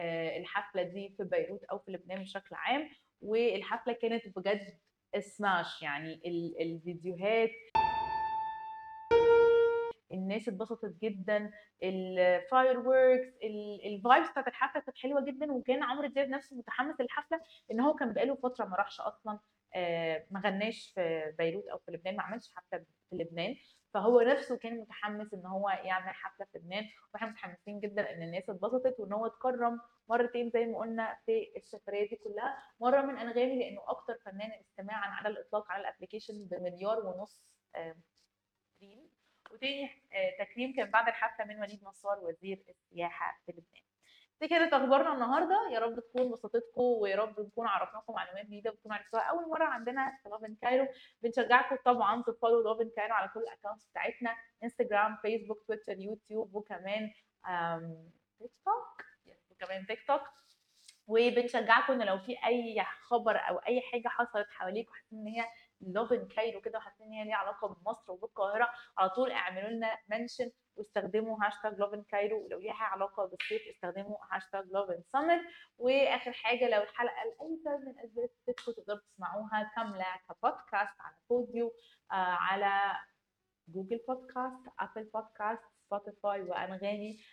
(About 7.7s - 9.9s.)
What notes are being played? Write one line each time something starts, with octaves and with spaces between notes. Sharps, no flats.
A5
A#4